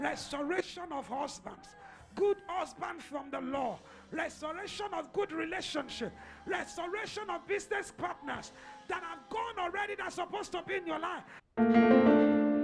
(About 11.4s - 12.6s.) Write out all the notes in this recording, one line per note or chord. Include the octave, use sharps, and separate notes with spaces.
A3 A#3
A#3
A3
C4
A3 D4
A3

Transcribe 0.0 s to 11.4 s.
Restoration of husbands. Good husband from the law. Restoration of good relationship. Restoration of business partners that have gone already that's supposed to be in your life.